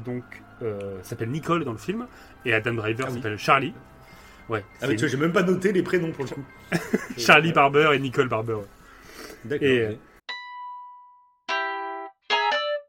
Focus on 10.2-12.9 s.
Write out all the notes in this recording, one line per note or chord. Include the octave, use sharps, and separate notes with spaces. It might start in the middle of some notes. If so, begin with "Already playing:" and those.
B5
E4 G4
G#4 E5 G#5 A#5
D5 E6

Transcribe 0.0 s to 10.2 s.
donc euh, s'appelle Nicole dans le film, et Adam Driver Ah oui. s'appelle Charlie. Ouais, Ah, mais tu vois, j'ai même pas noté les prénoms pour le coup. Charlie Barber et Nicole Barber. ouais. D'accord. Et.